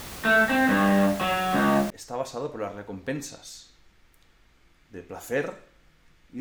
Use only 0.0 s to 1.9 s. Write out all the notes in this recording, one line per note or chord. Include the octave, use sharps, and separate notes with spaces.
A3
C4
G2
F#3
C#2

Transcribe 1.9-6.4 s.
está basado por las recompensas de placer y